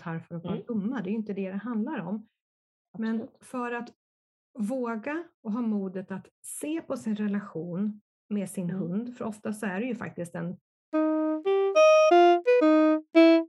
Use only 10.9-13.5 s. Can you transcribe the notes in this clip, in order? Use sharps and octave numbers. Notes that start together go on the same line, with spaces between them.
D#4
G4
D#5
F4
B4
D#4
E4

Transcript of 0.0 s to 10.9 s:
här för att vara mm. dumma. Det är ju inte det det handlar om. Men för att våga och ha modet att se på sin relation med sin mm. hund, för ofta så är det ju faktiskt en